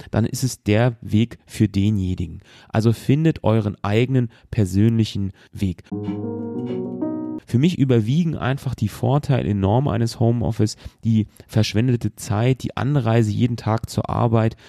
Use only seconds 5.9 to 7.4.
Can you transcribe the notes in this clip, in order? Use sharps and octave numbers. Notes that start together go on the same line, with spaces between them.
G#2
G#2
A#3
A#3
B2
F#3
F#3
D#4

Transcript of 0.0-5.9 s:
dann ist es der Weg für denjenigen. Also findet euren eigenen persönlichen Weg.